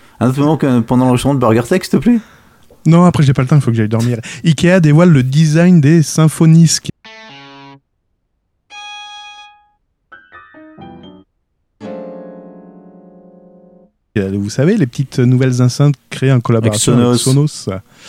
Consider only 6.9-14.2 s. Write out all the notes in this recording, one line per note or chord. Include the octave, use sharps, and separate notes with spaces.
A3
C#3
G#5 D#6
E6 F#6 G6
D6 D#6 A6 A#6
D#4
C2 F2 E3 B3 G5 G7
F#2 D4 G7
F3 F#3 G#3 A3 C#4 D4